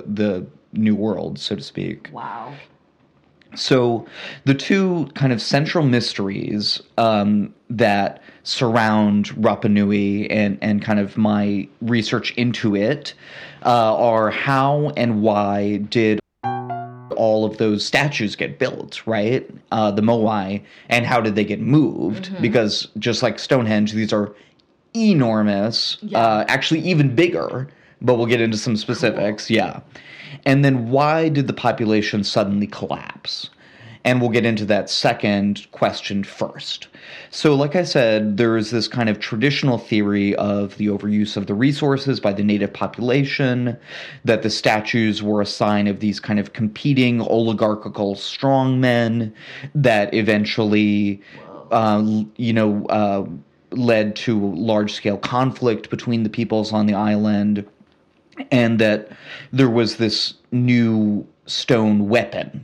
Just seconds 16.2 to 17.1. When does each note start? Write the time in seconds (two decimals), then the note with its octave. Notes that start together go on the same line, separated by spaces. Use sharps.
16.43 B2 G5
16.70 F5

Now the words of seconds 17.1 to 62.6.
all of those statues get built, right? Uh, the Moai, and how did they get moved? Because just like Stonehenge, these are enormous, uh, actually, even bigger, but we'll get into some specifics. Yeah. And then why did the population suddenly collapse? And we'll get into that second question first. So, like I said, there is this kind of traditional theory of the overuse of the resources by the native population, that the statues were a sign of these kind of competing oligarchical strongmen that eventually, uh, you know, uh, led to large scale conflict between the peoples on the island and that there was this new stone weapon